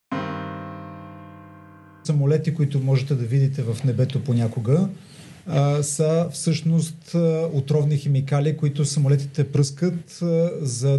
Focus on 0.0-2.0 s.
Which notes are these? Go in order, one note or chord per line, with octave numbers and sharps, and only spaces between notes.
G2 D#3 C4